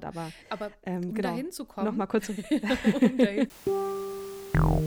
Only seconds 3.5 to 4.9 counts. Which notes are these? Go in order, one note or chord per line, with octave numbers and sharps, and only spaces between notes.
G4
F1 D#3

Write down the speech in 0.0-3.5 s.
Genau. Aber, aber ähm, um genau, dahin zu kommen, noch mal kurz um dahin